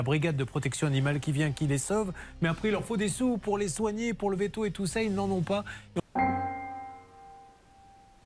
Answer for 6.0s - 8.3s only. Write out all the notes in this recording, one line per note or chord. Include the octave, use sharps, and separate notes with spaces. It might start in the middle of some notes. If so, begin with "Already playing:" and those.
F#2 C4 G5 C7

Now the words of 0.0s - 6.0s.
brigade de protection animale qui vient, qui les sauve. Mais après, il leur faut des sous pour les soigner, pour le veto et tout ça. Ils n'en ont pas. Et